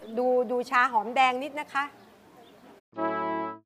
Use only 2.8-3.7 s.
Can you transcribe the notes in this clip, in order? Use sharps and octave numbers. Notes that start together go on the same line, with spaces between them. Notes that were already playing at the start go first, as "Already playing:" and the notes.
A2 F#3 C#4 E4